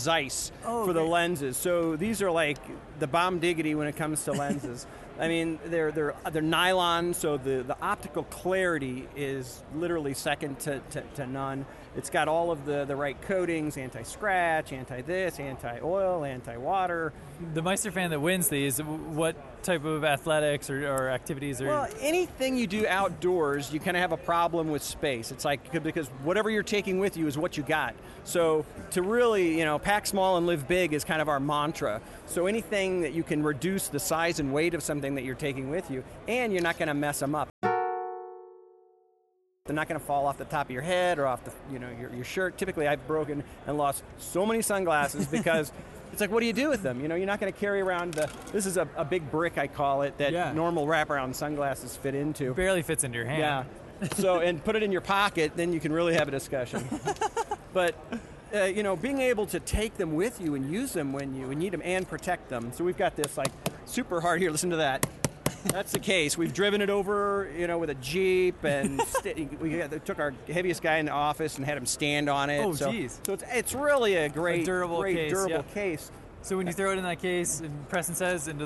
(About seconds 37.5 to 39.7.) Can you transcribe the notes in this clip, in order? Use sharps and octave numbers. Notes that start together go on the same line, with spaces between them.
F#4 A4 A#4